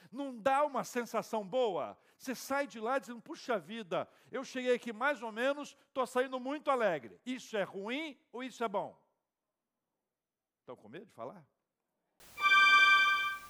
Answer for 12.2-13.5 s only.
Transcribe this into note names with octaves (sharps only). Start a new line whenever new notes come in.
D6 G6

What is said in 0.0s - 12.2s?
Não dá uma sensação boa? Você sai de lá dizendo: puxa vida, eu cheguei aqui mais ou menos, estou saindo muito alegre. Isso é ruim ou isso é bom? Estão com medo de falar?